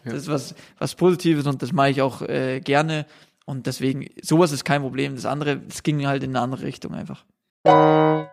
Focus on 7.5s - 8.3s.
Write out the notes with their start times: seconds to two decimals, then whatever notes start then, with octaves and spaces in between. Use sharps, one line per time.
7.66 D#3 C#5 F#5 B5